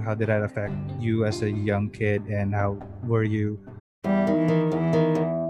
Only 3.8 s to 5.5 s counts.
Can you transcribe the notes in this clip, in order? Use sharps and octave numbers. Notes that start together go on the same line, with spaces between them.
E2 G3
D#3
E3
D#3
E2 E3
D#3
E2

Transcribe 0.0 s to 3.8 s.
How did that affect you as a young kid, and how were you